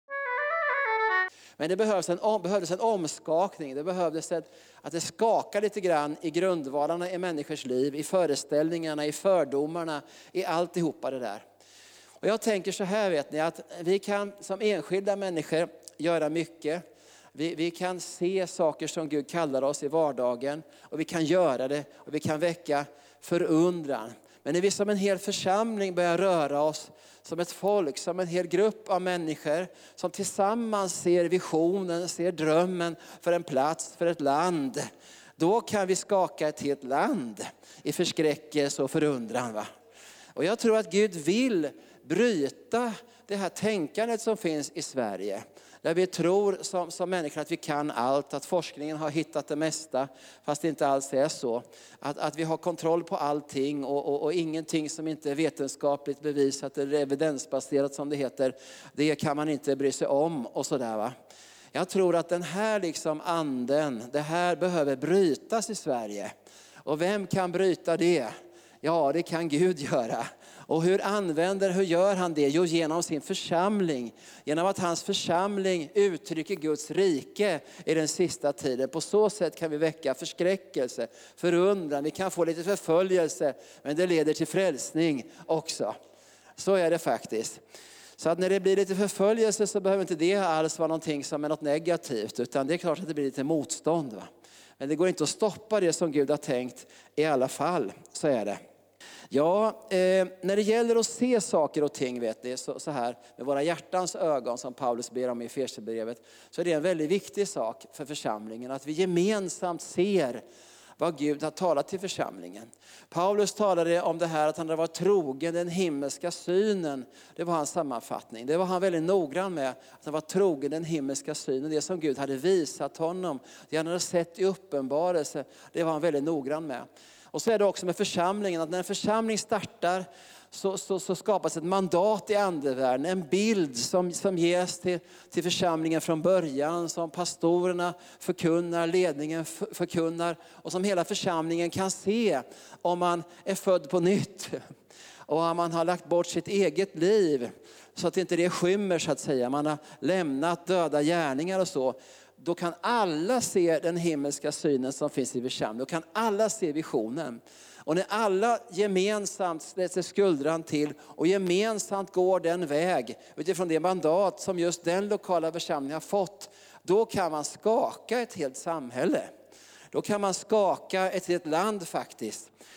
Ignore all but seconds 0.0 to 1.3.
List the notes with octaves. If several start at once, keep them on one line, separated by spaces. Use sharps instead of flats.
C#5
B4
D5
E5
D5
B4
C#5
A4
A4
F#4